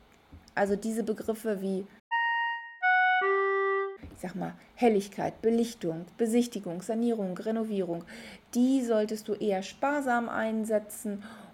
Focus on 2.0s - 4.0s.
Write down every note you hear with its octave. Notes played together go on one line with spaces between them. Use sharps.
A#5
F#5
G4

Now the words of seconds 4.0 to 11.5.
ich sag mal, Helligkeit, Belichtung, Besichtigung, Sanierung, Renovierung, die solltest du eher sparsam einsetzen